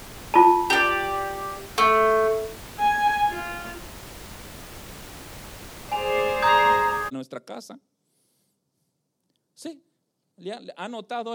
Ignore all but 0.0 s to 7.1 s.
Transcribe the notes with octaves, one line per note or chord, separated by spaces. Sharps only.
F4 A5
G4 D5
A3
G#5
F4
G#4 C5 D5 G#5 F7
A#5 D#6 G6 G#6